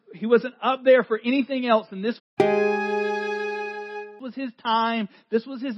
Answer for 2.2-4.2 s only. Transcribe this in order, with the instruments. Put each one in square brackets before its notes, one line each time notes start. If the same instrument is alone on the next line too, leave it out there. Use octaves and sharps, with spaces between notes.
[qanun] G#3 [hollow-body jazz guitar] G4 [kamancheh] G#4 G#5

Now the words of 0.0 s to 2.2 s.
he wasn't up there for anything else, and this